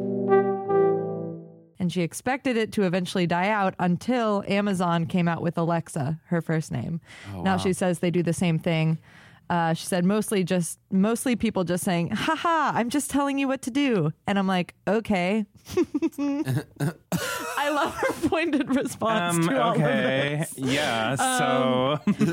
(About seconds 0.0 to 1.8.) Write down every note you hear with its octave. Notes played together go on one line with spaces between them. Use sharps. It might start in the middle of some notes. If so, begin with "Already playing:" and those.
Already playing: B2 G3
G4
A2 E3 G3 G4